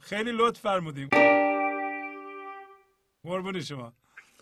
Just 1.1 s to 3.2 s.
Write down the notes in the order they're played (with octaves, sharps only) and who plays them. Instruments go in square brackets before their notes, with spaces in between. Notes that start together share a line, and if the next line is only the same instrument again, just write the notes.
[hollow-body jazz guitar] D4 A#4 [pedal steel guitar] G4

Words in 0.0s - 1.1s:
خیلی لطف فرمودین.